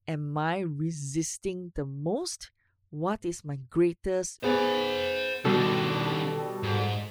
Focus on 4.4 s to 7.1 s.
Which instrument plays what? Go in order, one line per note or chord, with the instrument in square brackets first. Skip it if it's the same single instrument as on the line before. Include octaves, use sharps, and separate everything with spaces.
[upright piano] B3 G#4 [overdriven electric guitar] C5 F#5
[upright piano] B2 [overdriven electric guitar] D#3 D4 [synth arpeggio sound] G3 A4
[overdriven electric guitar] G#2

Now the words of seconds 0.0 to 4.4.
am I resisting the most? What is my greatest